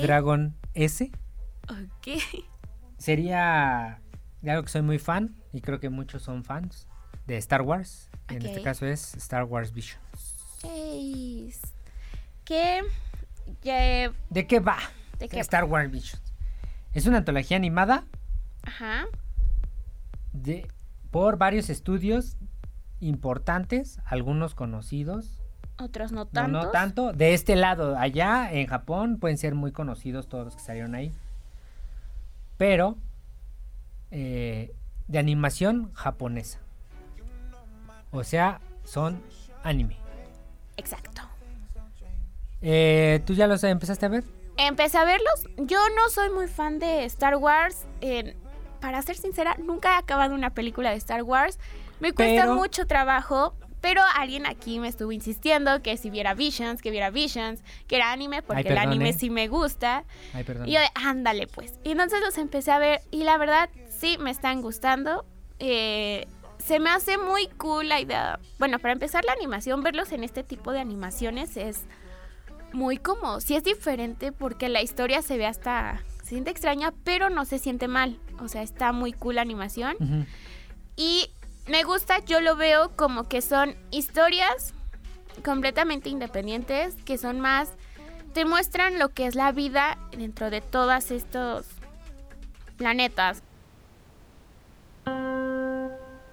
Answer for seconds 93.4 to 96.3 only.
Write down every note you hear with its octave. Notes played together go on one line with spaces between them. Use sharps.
C4